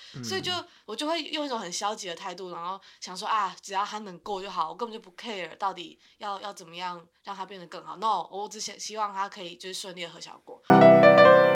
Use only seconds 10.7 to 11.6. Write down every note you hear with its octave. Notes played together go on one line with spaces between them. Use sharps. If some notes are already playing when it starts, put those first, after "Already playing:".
Already playing: C3 E3 G3 F#5
E5
D5
D5
C5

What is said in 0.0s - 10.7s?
嗯、所以就 我就会用一种很消极的态度，然后想说啊，只要他能过就好，我根本就不 care 到底要要怎么样让他变得更好。No，我只想希望他可以就是顺利的和小过。